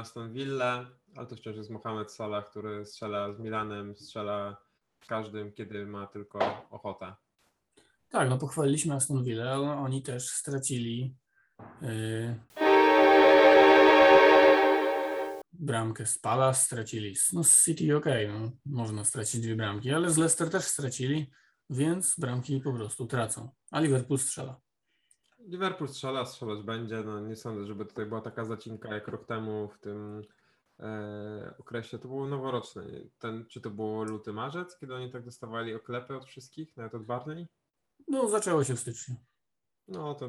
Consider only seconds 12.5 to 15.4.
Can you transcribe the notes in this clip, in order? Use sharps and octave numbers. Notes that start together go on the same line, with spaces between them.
D#4 G4 A4 A#4 C#5 G5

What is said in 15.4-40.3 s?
bramkę z Palace, stracili no z City, okej, no, można stracić dwie bramki, ale z Leicester też stracili, więc bramki po prostu tracą, a Liverpool strzela. Liverpool strzela, strzelać będzie. No nie sądzę, żeby tutaj była taka zacinka jak rok temu w tym e, okresie. To było noworoczne. Ten, czy to było luty, marzec, kiedy oni tak dostawali oklepy od wszystkich, nawet od Barney? No zaczęło się w styczniu. No to